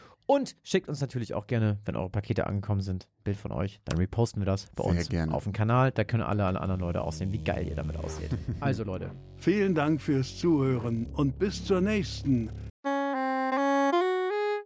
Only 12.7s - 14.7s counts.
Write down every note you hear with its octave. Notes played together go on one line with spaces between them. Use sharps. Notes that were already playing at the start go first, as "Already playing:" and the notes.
C#4
C4
C4
C#4
F4
F#4
G#4